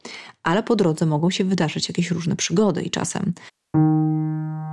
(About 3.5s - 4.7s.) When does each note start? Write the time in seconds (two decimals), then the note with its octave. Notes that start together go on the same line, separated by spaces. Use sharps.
3.74 D#3